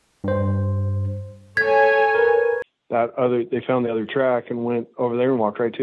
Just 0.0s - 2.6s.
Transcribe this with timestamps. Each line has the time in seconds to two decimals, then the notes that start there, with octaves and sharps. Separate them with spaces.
0.24 G2 C5
1.57 A4 C#5 G#5 G#6 B6
2.15 A#4 B4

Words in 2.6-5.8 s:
that other, they found the other track and went over there and walked right to